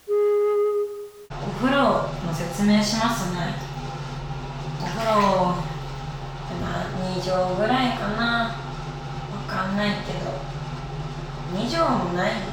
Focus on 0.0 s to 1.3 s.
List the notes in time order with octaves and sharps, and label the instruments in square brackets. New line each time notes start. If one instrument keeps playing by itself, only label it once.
[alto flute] G#4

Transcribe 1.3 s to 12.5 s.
お風呂の説明しますね。お風呂 2畳ぐらいかな。わかんないけど。2畳もない